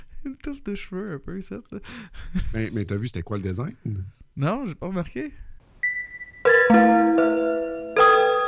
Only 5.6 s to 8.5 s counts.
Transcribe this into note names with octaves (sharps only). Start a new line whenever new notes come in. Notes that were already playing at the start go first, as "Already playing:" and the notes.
B6
A#4 B4 G#6 A6
A3 E4 F5
B4 E5
A4 B4 G5 D#6 G#6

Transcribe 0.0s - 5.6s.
une touffe de cheveux un peu, ça. Mais, mais t'as vu c'était quoi le design? Non, j'ai pas remarqué.